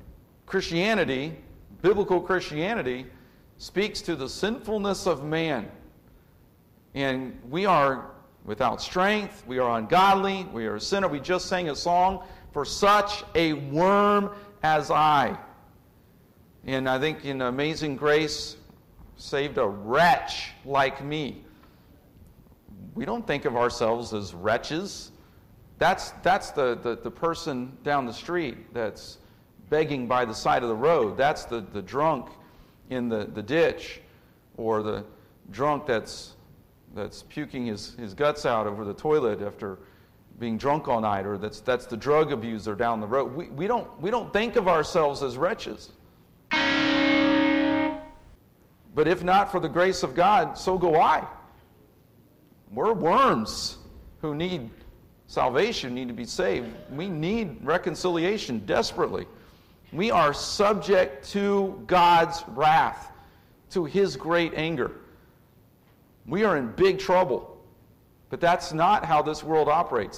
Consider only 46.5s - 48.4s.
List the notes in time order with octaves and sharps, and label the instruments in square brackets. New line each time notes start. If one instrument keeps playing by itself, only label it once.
[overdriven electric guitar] C#4 D#4